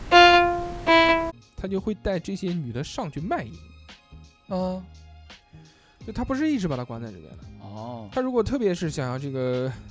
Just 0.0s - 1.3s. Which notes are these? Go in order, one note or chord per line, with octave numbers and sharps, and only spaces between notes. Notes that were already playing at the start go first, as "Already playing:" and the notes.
F4
E4